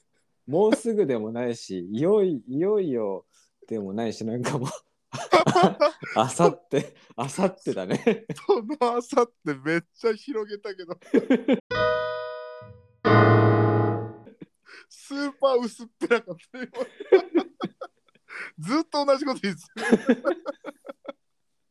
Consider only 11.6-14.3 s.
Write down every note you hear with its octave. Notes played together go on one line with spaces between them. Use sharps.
B4 D#5
A#1 A2 C#3 G#3 F#4 C6